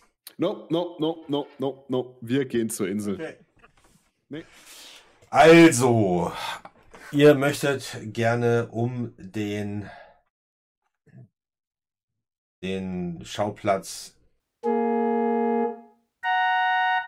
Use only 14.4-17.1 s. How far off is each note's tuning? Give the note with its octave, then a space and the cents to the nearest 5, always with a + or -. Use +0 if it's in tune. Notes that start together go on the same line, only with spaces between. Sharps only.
A#3 +0 G#4 +15
F#5 +0 A#5 +0